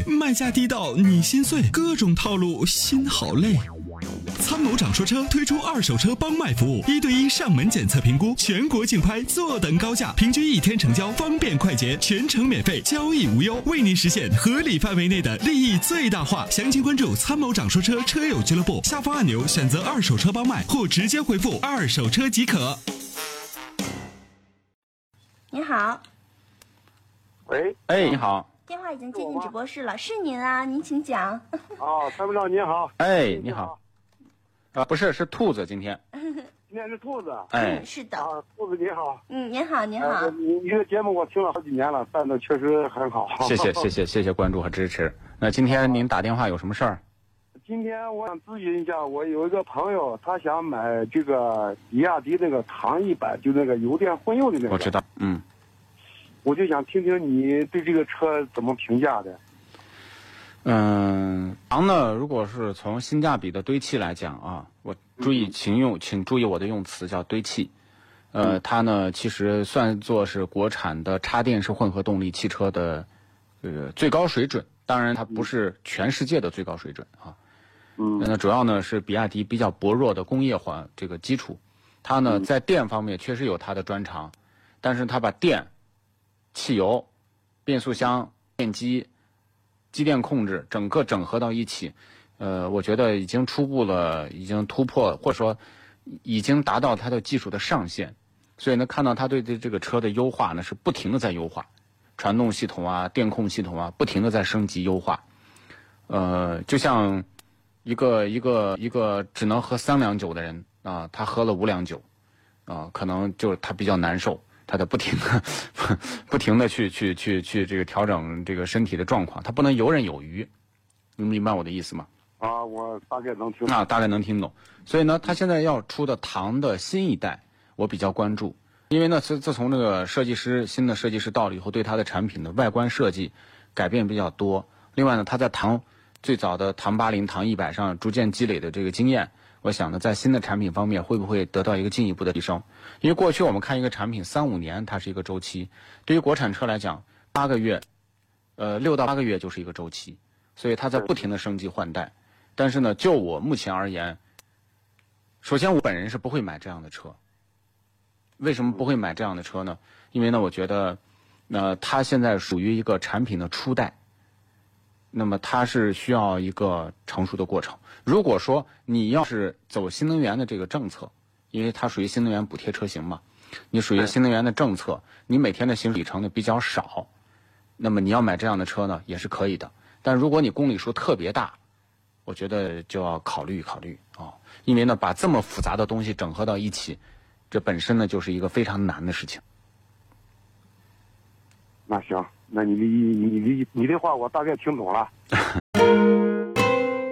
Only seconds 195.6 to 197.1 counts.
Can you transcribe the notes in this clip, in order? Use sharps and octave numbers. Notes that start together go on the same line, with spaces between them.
G#3 F4 A#4
C4 B4 C5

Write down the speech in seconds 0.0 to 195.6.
卖价低到你心碎，各种套路，心好累。参谋长说车推出二手车帮卖服务，一对一上门检测评估，全国竞拍，坐等高价，平均一天成交，方便快捷，全程免费，交易无忧，为您实现合理范围内的利益最大化。详情关注参谋长说车车友俱乐部下方按钮，选择二手车帮卖，或直接回复二手车即可。你好，喂，哎，你好，电话已经接进直播室了，是您啊，您请讲。哦，参谋长您好，哎，你好，啊，不是，是兔子，今天， 今天是兔子。哎嗯，，是的，啊，兔子你好，嗯，您好，您好呃，，你你的节目我听了好几年了，办的确实很好。谢谢， 谢。谢，谢谢关注和支持。那今天您打电话有什么事儿？今天我想咨询一下，我有一个朋友，他想买这个比亚迪那个唐一百，就那个油电混用的那个。我知。道，嗯。我就想听听你对这个车怎么评价的。嗯，唐呢，如果是从性价比的堆砌来讲啊，我注意请用，请注意我的用词叫堆砌。呃，它呢其实算作是国产的插电式混合动力汽车的呃最高水准，当然它不是全世界的最高水准啊。嗯那主要呢是比亚迪比较薄弱的工业化这个基础，它呢在电方面确实有它的专长，但是它把电、汽油、变速箱、电机、机电控制整个整合到一起，呃，我觉得已经初步了，已经突破或者说已经达到它的技术的上限，所以呢，看到它对这这个车的优化呢是不停的在优化，传动系统啊、电控系统啊，不停的在升级优化，呃，就像。一个一个一个只能喝三两酒的人啊，他喝了五两酒，啊，可能就他比较难受，他得不停的不停的去去去去这个调整这个身体的状况，他不能游刃有余，能明白我的意思吗？啊，我大概能听。啊，大概能听懂。所以呢，他现在要出的唐的新一代，我比较关注，因为呢，自自从这个设计师新的设计师到了以后，对他的产品的外观设计改变比较多。另外呢，他在唐最早的唐八零、唐一百上逐渐积累的这个经验，我想呢，在新的产品方面会不会得到一个进一步的提升？因为过去我们看一个产品三五年它是一个周期，对于国产车来讲，八个月，呃，六到八个月就是一个周期，所以它在不停的升级换代。但是呢，就我目前而言，首先我本人是不会买这样的车。为什么不会买这样的车呢？因为呢，我觉得，呃，它现在属于一个产品的初代，那么它是需要一个成熟的过程。如果说你要是走新能源的这个政策，因为它属于新能源补贴车型嘛，你属于新能源的政策，你每天的行驶里程呢比较少，那么你要买这样的车呢也是可以的。但如果你公里数特别大，我觉得就要考虑考虑啊、因为呢，把这么复杂的东西整合到一起，这本身呢就是一个非常难的事情。那行，那你你你你你的话我大概听懂了。